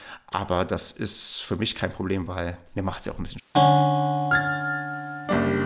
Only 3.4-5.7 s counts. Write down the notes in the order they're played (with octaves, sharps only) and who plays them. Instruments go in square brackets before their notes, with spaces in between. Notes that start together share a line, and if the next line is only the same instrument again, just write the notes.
[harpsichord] D3 C#4
[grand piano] F6 G#6 A6
F#1 G3 D4